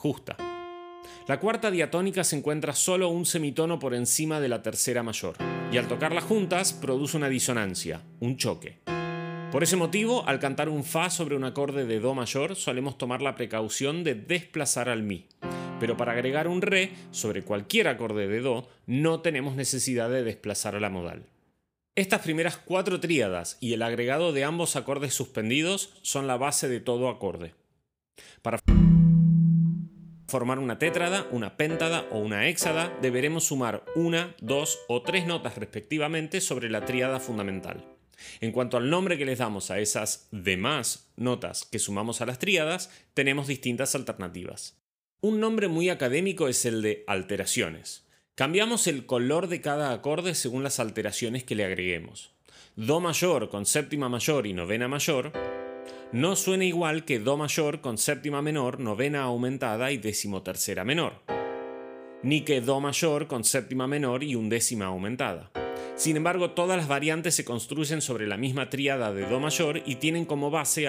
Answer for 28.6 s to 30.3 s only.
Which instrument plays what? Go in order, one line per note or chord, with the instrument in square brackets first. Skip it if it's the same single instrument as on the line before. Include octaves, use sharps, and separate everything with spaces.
[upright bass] E3 G3